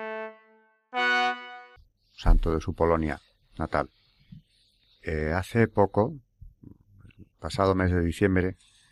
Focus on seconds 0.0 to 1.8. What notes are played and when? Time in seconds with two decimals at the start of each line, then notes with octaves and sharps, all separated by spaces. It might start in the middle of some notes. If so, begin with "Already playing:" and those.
Already playing: A3
0.93 B3 F#4 F#5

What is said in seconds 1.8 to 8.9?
santo de su Polonia natal. Eh, hace poco, pasado mes de diciembre